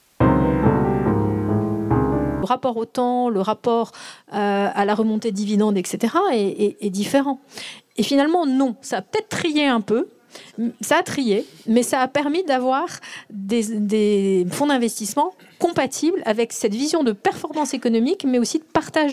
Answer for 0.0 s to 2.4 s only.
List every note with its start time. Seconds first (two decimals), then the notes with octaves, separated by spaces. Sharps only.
0.20 C#2 C3 D#3 F#3 C5
0.42 B4
0.63 C#2 B2 G3 A4
0.75 F#4
0.84 G4
1.05 G#2 F3 A#3
1.48 A2 E3 G#3
1.91 C#2 C3 D#3 G#4
2.12 D4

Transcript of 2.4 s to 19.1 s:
rapport au temps, le rapport euh, à la remontée de dividendes, etc. est, est, est différent. Et finalement non, ça a peut-être trié un peu, ça a trié, mais ça a permis d'avoir des, fonds d'investissement compatibles avec cette vision de performance économique, mais aussi de partage